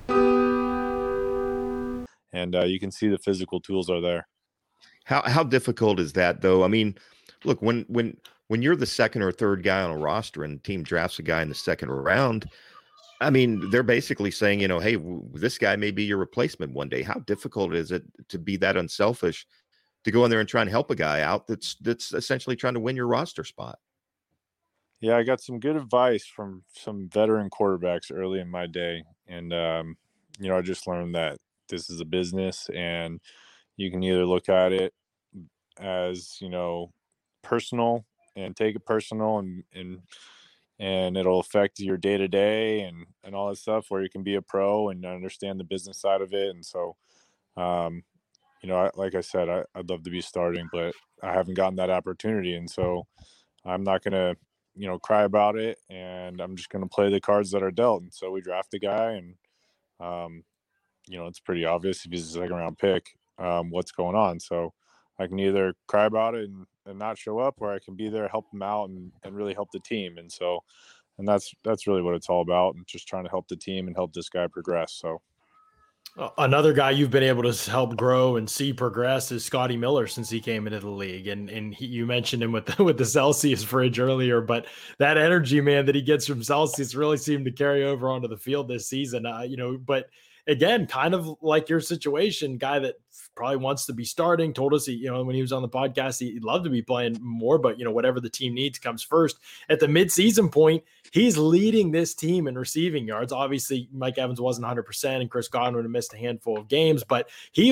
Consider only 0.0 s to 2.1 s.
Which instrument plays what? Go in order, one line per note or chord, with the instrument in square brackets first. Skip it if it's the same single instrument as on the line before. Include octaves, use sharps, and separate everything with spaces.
[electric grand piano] B3 G4 D#6